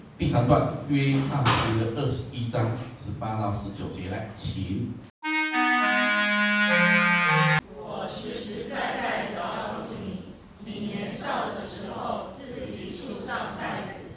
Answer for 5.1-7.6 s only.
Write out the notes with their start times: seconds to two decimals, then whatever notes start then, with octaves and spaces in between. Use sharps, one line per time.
5.23 D#4
5.52 B3
5.82 G#3
6.69 F3
7.26 D#3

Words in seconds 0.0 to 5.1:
第三段，约翰福音的二十一章十八到十九节来，请。